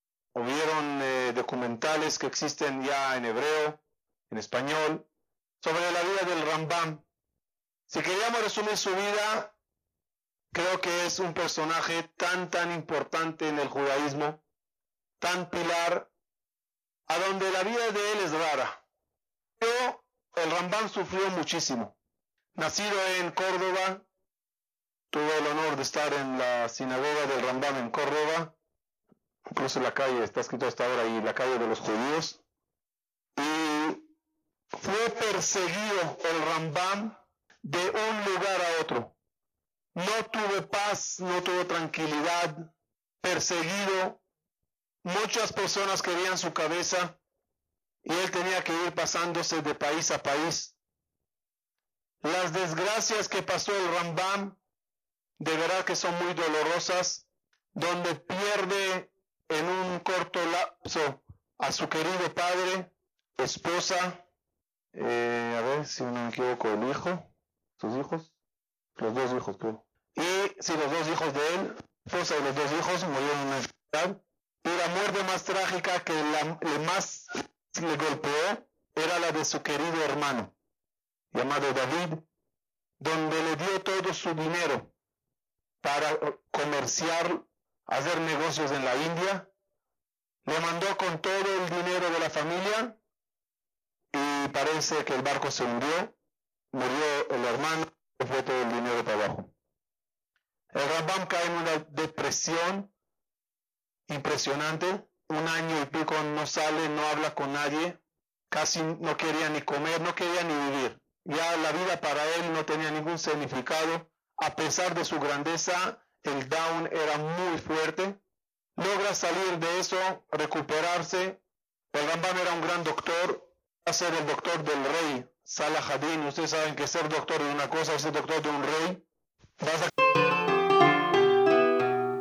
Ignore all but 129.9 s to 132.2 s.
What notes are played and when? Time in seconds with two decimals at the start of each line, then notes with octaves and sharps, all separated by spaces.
129.98 C5
130.15 D3 F3 B4
130.31 A4
130.48 F2 G4
130.70 G4
130.80 D3 F3 F4
131.14 B2 G4
131.46 B3 E4
131.79 B2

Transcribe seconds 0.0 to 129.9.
o vieron eh, documentales que existen ya en hebreo, en español, sobre la vida del Rambam. Si queríamos resumir su vida, creo que es un personaje tan, tan importante en el judaísmo, tan pilar, a donde la vida de él es rara. Pero el Rambam sufrió muchísimo. Nacido en Córdoba, Tuve el honor de estar en la sinagoga del Rambam en Córdoba, incluso la calle, está escrito hasta ahora ahí, la calle de los judíos, y fue perseguido el Rambam de un lugar a otro. No tuve paz, no tuve tranquilidad, perseguido. Muchas personas querían su cabeza y él tenía que ir pasándose de país a país. Las desgracias que pasó el Rambam de verdad que son muy dolorosas, donde pierde en un corto lapso a su querido padre, esposa, eh, a ver si no me equivoco, el hijo, sus hijos, los dos hijos creo. Y si los dos hijos de él, esposa y los dos hijos murieron en una enfermedad. Y la muerte más trágica que la, más le golpeó era la de su querido hermano, llamado David, donde le dio todo su dinero para comerciar, hacer negocios en la India. Le mandó con todo el dinero de la familia y parece que el barco se hundió, murió el hermano, y fue todo el dinero para abajo. El Rambam cae en una depresión impresionante, un año y pico no sale, no habla con nadie, casi no quería ni comer, no quería ni vivir. Ya la vida para él no tenía ningún significado a pesar de su grandeza, el down era muy fuerte. Logra salir de eso, recuperarse. El Rambam era un gran doctor, va a ser el doctor del rey, Salah Hadin. Ustedes saben que ser doctor de una cosa es ser doctor de un rey. Basta